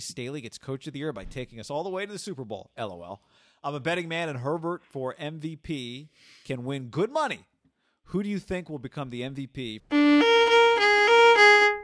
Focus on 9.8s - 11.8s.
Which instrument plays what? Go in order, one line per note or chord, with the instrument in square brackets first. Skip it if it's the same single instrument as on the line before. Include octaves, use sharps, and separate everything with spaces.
[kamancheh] D4
A#4
A#4
G#4
A#4
G#4